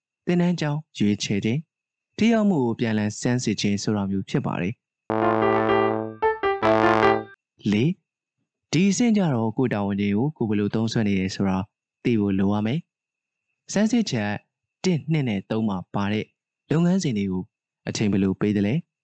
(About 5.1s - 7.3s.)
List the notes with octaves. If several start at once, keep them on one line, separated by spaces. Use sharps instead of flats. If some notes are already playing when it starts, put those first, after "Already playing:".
Already playing: A2
F4
G4
A4
G4
A4
G4
A2 E4
F4
G4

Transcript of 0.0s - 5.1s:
တင်နန်းကြောင်းရွေးချယ်ခြင်းထိရောက်မှုကိုပြန်လည်စမ်းစစ်ခြင်းဆိုတာမျိုးဖြစ်ပါတယ်